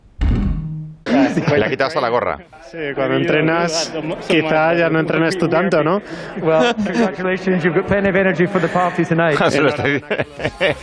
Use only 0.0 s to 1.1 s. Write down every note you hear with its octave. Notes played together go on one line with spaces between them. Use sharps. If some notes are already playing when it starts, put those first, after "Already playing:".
G2
A#2
F#3
D#3